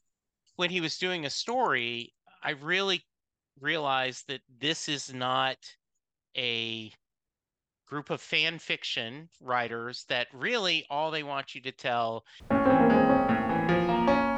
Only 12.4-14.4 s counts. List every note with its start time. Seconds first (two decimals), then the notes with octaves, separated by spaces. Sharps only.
12.50 A2 C#4
12.66 E3 C4
12.80 A#3
12.90 G#3
12.95 C4
13.09 C4 C#4
13.29 A2
13.49 E3
13.69 F3
13.89 A#3
14.07 C#4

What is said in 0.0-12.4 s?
when he was doing a story, I really realized that this is not a group of fan fiction writers that really all they want you to tell